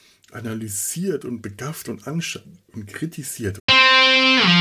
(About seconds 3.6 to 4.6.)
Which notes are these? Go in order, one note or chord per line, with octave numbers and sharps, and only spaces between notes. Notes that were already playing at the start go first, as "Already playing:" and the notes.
C4
F3